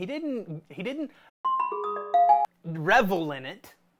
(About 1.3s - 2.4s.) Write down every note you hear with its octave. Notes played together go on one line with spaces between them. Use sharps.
C6
B5
G#4
D#6
D5
F5
G#5